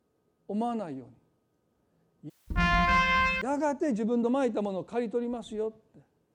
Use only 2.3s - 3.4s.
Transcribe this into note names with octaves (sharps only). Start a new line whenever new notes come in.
D#3
F3 F4
F3
G3 C5
F3